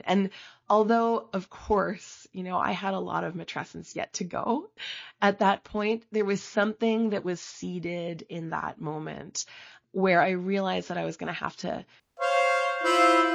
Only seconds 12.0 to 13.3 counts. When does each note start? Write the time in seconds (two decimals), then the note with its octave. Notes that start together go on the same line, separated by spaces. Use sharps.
12.19 C5 C#5 F5
12.83 E4 F4 C5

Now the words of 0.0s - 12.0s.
And although, of course, you know, I had a lot of matrescence yet to go at that point, there was something that was seeded in that moment where I realized that I was going to have to